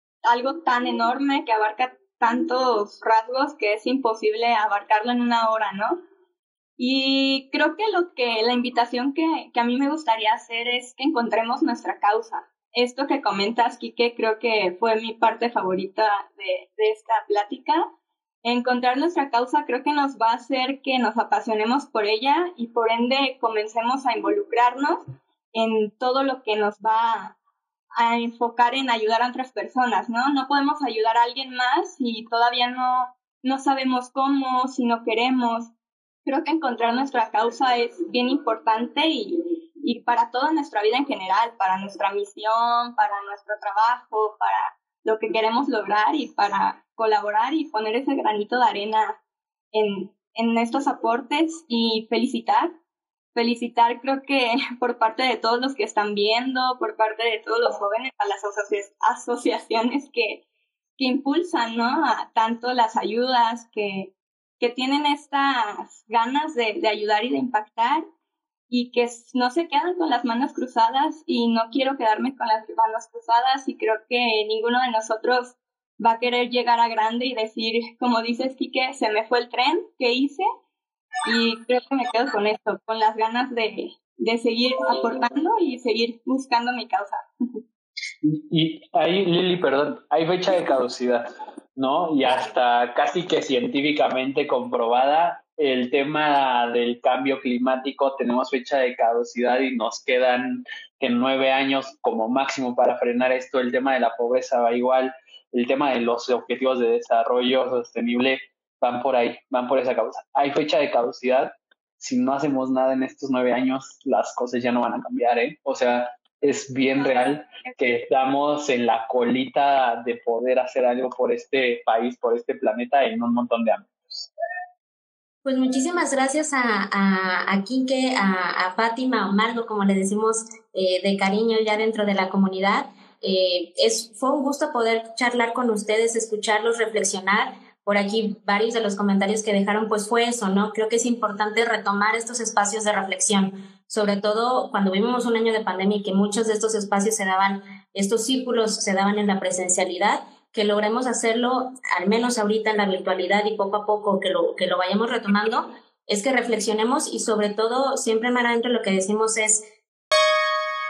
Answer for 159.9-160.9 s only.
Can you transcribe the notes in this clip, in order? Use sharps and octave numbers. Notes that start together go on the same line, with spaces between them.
D#5 C#6 G#6 C#7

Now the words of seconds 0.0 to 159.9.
algo tan enorme que abarca tantos rasgos que es imposible abarcarlo en una hora, ¿no? Y creo que lo que la invitación que, que a mí me gustaría hacer es que encontremos nuestra causa. Esto que comentas, Kike, creo que fue mi parte favorita de, de esta plática. Encontrar nuestra causa creo que nos va a hacer que nos apasionemos por ella y por ende comencemos a involucrarnos en todo lo que nos va a enfocar en ayudar a otras personas, ¿no? No podemos ayudar a alguien más si todavía no, no sabemos cómo, si no queremos creo que encontrar nuestra causa es bien importante y, y para toda nuestra vida en general, para nuestra misión, para nuestro trabajo, para lo que queremos lograr y para colaborar y poner ese granito de arena en, en estos aportes y felicitar. Felicitar creo que por parte de todos los que están viendo, por parte de todos los jóvenes, a las asociaciones que, que impulsan, ¿no? A tanto las ayudas, que, que tienen estas ganas de, de, ayudar y de impactar y que no se quedan con las manos cruzadas y no quiero quedarme con las manos cruzadas y creo que ninguno de nosotros va a querer llegar a grande y decir, como dices, Kike, se me fue el tren que hice y creo que me quedo con esto, con las ganas de, de seguir aportando y seguir buscando mi causa. Y ahí, Lili, perdón, hay fecha de caducidad. ¿no? Y hasta casi que científicamente comprobada, el tema del cambio climático tenemos fecha de caducidad y nos quedan que nueve años como máximo para frenar esto. El tema de la pobreza va igual, el tema de los objetivos de desarrollo sostenible van por ahí, van por esa causa. Hay fecha de caducidad. Si no hacemos nada en estos nueve años, las cosas ya no van a cambiar, ¿eh? O sea, es bien real que estamos en la colita de poder hacer algo por este país, por este planeta en un montón de ámbitos. Pues muchísimas gracias a, a, a Quique, a, a Fátima o Margo, como le decimos eh, de cariño ya dentro de la comunidad. Eh, es, fue un gusto poder charlar con ustedes, escucharlos, reflexionar por aquí varios de los comentarios que dejaron, pues fue eso, ¿no? Creo que es importante retomar estos espacios de reflexión, sobre todo cuando vivimos un año de pandemia y que muchos de estos espacios se daban, estos círculos se daban en la presencialidad, que logremos hacerlo, al menos ahorita en la virtualidad y poco a poco que lo, que lo vayamos retomando, es que reflexionemos y sobre todo siempre más adentro lo que decimos es,